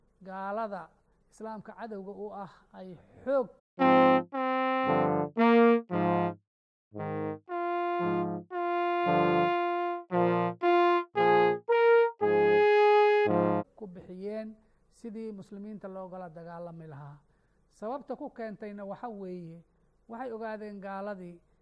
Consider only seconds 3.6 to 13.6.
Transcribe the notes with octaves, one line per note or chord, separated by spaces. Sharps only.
G#2 F3 C4
C4
G2 D3 F3
A#3
G#2 F3
G#2 D#3
F4
G#2 F3
F4
G2 D3 F3
A#2 F3
F4
A#2 F3 G#4
A#4
G#2 F3 G#4
G#2 F3